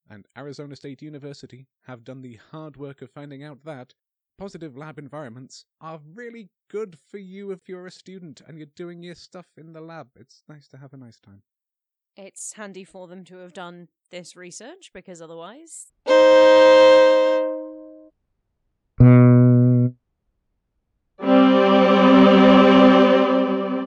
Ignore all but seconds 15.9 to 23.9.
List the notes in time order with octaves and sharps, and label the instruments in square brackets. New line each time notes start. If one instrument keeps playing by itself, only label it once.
[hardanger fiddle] D#4 C5
[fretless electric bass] B2
[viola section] G3 C4 D5